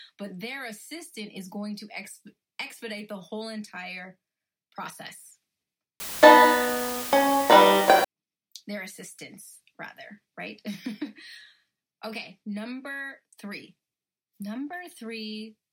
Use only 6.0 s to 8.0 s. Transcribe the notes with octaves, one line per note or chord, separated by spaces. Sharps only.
B3 D#4 A5 B5
C#4
G3 D#4 B4 A#5
F#3 G5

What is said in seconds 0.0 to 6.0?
but their assistant is going to expedite the whole entire process.